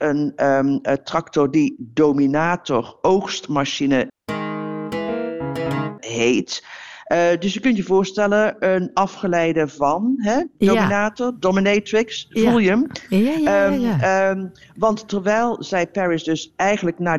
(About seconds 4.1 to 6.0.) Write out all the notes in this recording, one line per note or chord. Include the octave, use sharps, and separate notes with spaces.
D#3 G#3
E3 G#3
A#3
C#3
C#3 E3
C#3
D#3
G#3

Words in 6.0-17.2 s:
heet. Uh, dus je kunt je voorstellen, een afgeleide van hè? Dominator, ja. Dominatrix, voel je hem? Ja, ja, ja, um, um, want terwijl zij Paris dus eigenlijk naar